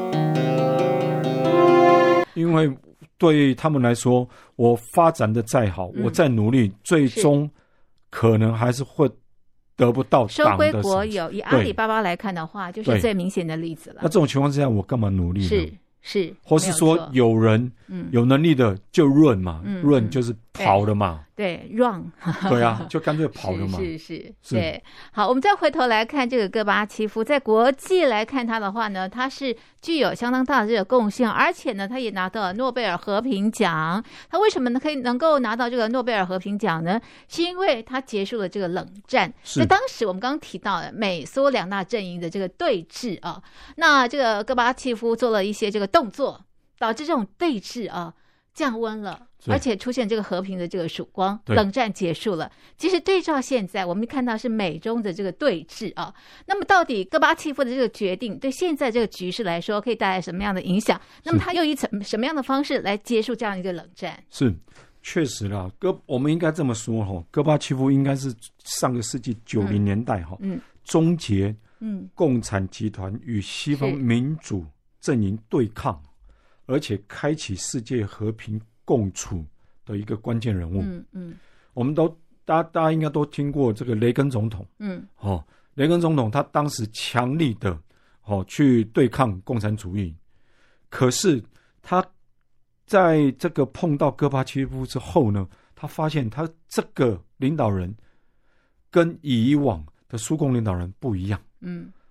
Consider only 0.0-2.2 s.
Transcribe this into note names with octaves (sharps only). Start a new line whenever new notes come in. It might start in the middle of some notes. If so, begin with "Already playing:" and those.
Already playing: F#3 A#3
D#3
C3
A#3
F#3
D#3
C3
E4 F4
C4
G3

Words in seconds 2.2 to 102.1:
因为对他们来说，我发展的再好，我再努力，最终可能还是会。得不到收归国有，以阿里巴巴来看的话，就是最明显的例子了。那这种情况之下，我干嘛努力呢？是是，或是说有人有能力的就润嘛，润就是跑了嘛。对，run，对啊，就干脆跑了嘛。是是是，对。好，我们再回头来看这个戈巴契夫，在国际来看他的话呢，他是具有相当大的这个贡献，而且呢，他也拿到了诺贝尔和平奖。他为什么呢？可以能够拿到这个诺贝尔和平奖呢？是因为他结束了这个冷战。是当时我们刚刚提到了美苏两大阵营的这个对峙啊，那这个戈巴契夫做了一些这个动作，导致这种对峙啊降温了。而且出现这个和平的这个曙光，冷战结束了。其实对照现在，我们看到是美中的这个对峙啊。那么到底戈巴契夫的这个决定对现在这个局势来说，可以带来什么样的影响？那么他又以什什么样的方式来结束这样一个冷战？是，确实啦，戈我们应该这么说哈，戈巴契夫应该是上个世纪九零年代哈，嗯，终结嗯共产集团与西方民主阵营对抗，而且开启世界和平。共处的一个关键人物，嗯嗯，我们都大家大家应该都听过这个雷根总统，嗯，哦，雷根总统他当时强力的哦去对抗共产主义，可是他在这个碰到戈巴契夫之后呢，他发现他这个领导人跟以往的苏共领导人不一样，嗯，